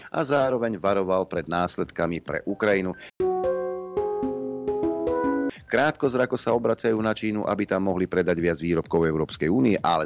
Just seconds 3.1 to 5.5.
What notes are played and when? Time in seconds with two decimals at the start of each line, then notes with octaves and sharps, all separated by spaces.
3.20 F#4
3.44 C5
3.97 G#4
4.23 C4
4.68 G#4
4.83 E4
5.07 B4
5.24 C#4